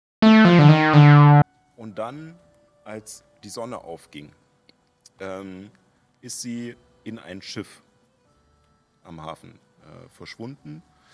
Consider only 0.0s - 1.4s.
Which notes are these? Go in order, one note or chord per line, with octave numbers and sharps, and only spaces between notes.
A3
F3
D3
D#3
D3